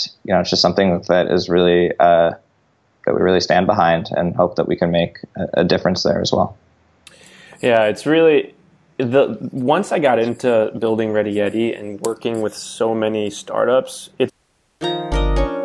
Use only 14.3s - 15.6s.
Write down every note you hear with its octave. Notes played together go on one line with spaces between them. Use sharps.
D#3 F3 A#5
G1 D4 A#4 D#5
C#4 D4 C#6